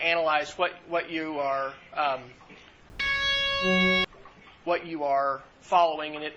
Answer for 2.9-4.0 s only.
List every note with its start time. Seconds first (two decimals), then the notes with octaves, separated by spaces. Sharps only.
3.00 C#5
3.63 F#3